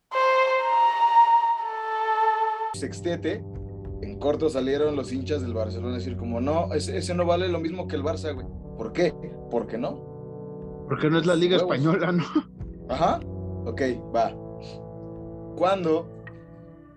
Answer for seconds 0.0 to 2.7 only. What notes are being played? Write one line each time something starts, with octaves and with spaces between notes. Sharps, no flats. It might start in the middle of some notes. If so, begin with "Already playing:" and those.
C5
A#5
A4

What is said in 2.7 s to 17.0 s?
sextete, en corto salieron los hinchas del Barcelona a decir como, no, ese, ese no vale lo mismo que el Barça, güey. ¿Por qué? ¿Por qué no? Porque no es la Liga. Española, ¿no? Ajá, ok, va. Cuando...